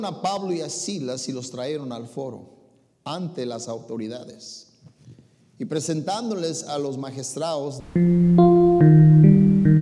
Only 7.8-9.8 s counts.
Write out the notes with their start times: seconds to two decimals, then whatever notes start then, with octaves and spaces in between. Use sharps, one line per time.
7.96 F3
8.38 F4
8.81 D#3
9.24 G3
9.65 D#3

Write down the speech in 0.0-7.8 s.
a Pablo y a Silas y los trajeron al foro ante las autoridades. Y presentándoles a los magistrados,